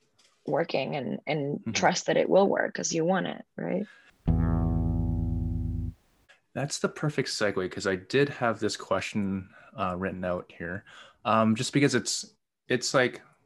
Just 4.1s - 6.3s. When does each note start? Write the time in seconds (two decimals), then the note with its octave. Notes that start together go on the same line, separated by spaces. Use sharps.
4.28 G#1 E2